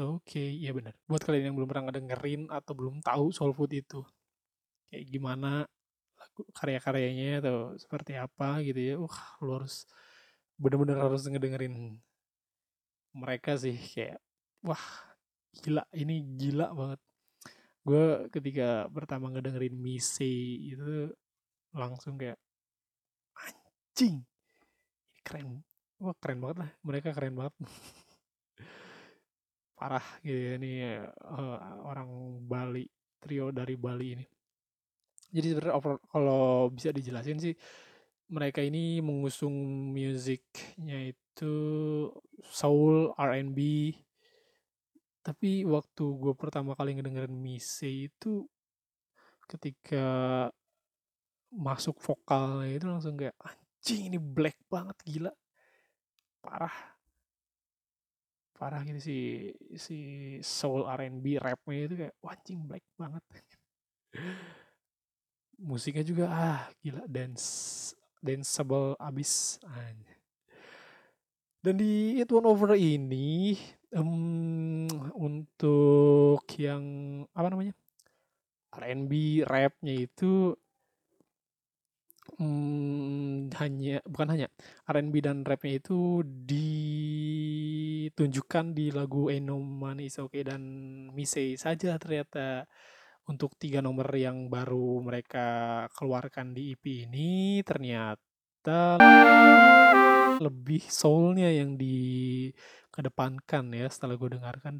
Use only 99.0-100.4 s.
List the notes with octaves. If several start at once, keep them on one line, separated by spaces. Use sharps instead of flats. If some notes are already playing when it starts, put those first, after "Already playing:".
Already playing: A#3 D4 G5
F5
C4
G4